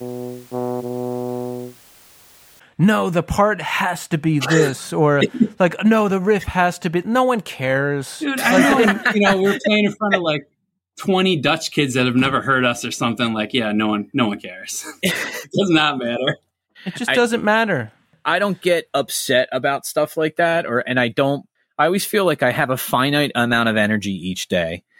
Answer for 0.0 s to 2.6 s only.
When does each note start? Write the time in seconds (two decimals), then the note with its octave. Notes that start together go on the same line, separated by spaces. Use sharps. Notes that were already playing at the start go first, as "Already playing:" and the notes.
Already playing: B2
0.52 B2
0.82 B2